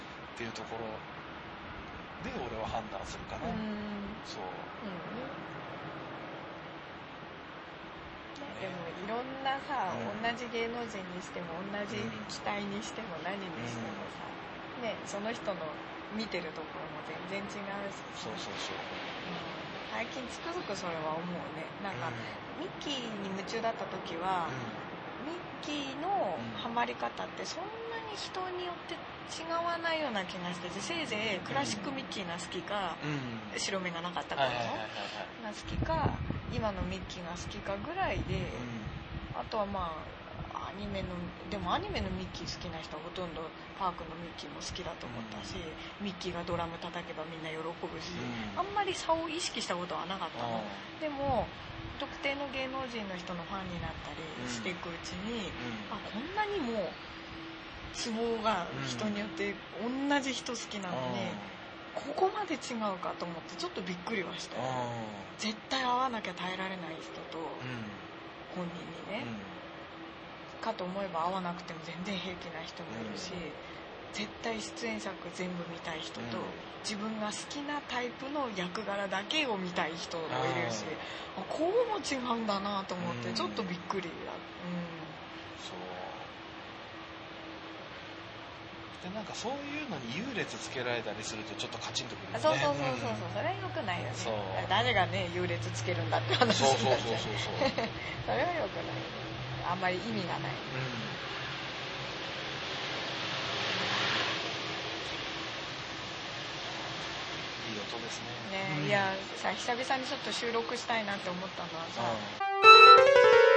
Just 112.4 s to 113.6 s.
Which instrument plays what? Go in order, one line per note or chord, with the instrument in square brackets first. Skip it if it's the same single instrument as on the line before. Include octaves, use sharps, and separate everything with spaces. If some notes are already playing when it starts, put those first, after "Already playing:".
Already playing: [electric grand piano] G4
[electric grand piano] A4 [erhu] E6
[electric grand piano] A#4
B4
C5
C#5
B4
A4
A#4